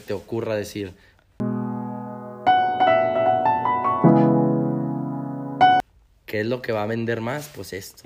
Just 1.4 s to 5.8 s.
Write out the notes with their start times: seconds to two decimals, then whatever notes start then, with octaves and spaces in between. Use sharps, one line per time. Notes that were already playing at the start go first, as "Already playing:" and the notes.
Already playing: B2 G#3
2.47 F#5
2.80 F#5
2.87 E5
3.15 E5
3.26 F#5
3.45 A5
3.65 B5
3.84 C#6
4.04 C#3 E3 G#3 B3 E4
5.61 F#5